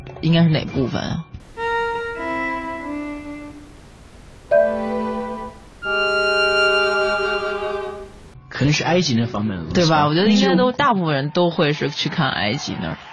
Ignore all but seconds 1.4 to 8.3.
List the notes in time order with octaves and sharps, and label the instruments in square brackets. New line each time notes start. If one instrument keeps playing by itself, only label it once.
[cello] A#4
C4 E4
D4
[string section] A3 G4 B4 [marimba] D5 E5 G6
[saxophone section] G#3 G4 [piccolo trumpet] F6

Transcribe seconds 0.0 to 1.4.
应该是哪部分啊？